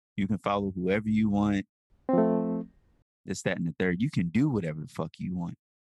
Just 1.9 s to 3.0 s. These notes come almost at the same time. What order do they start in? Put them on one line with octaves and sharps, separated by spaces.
C4 F3 A3